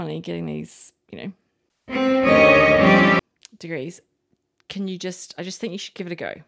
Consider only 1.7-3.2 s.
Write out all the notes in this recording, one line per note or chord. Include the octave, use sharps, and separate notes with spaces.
C4
D2 D#3 C#4 G4 C#5 D#5
F3 G3 C4 C#4 G4